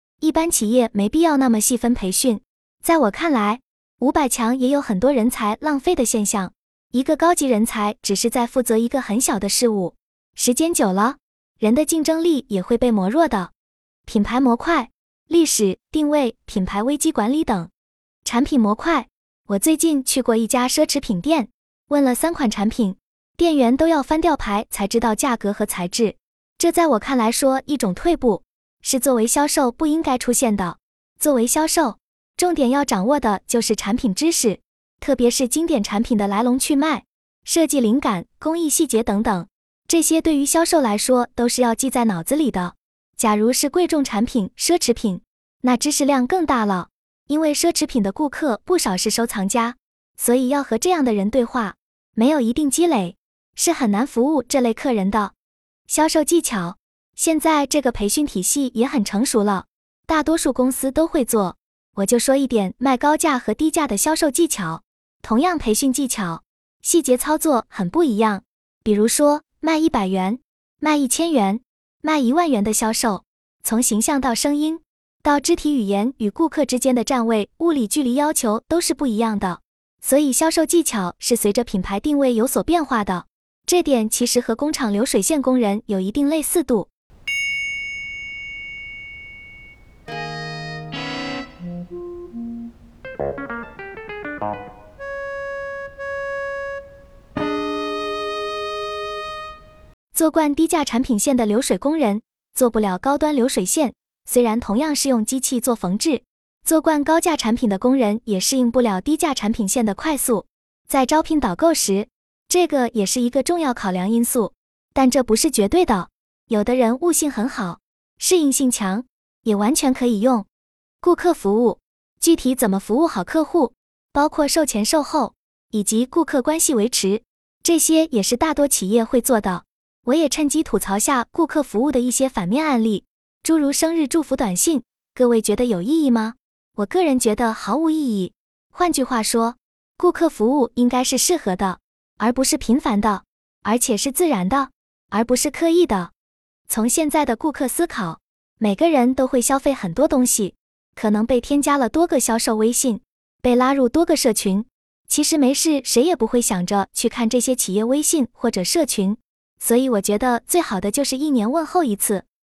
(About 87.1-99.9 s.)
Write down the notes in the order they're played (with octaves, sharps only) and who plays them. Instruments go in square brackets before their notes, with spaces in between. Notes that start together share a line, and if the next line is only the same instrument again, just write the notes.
[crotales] C#7 F7
[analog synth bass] D#3 [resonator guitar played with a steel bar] A#3 G#4 [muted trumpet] D#5
[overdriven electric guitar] B3 C#4 [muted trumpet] E5
[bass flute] F3
F4
A#3
[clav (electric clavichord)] C5
C#2
C#4
A#3
A5
G4
A4
G#4
D4
G#2
B4
[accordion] C#5
C#5
[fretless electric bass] C#4 D4 [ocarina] G#4 [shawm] D#5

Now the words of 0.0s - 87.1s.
一般企业没必要那么细分培训。在我看来，五百强也有很多人才浪费的现象。一个高级人才只是在负责一个很小的事物，时间久了，人的竞争力也会被磨弱的。品牌模块、历史定位、品牌危机管理等。产品模块，我最近去过一家奢侈品店，问了三款产品。店员都要翻吊牌才知道价格和材质，这在我看来说一种退步，是作为销售不应该出现的。作为销售，重点要掌握的就是产品知识，特别是经典产品的来龙去脉、设计灵感、工艺细节等等，这些对于销售来说都是要记在脑子里的。假如是贵重产品、奢侈品，那知识量更大了，因为奢侈品的顾客不少是收藏家，所以要和这样的人对话，没有一定积累，是很难服务这类客人的。销售技巧，现在这个培训体系也很成熟了，大多数公司都会做。我就说一点卖高价和低价的销售技巧，同样培训技巧，细节操作很不一样。比如说卖一百元、卖一千元、卖一万元的销售，从形象到声音，到肢体语言与顾客之间的站位、物理距离要求都是不一样的，所以销售技巧是随着品牌定位有所变化的。这点其实和工厂流水线工人有一定类似度，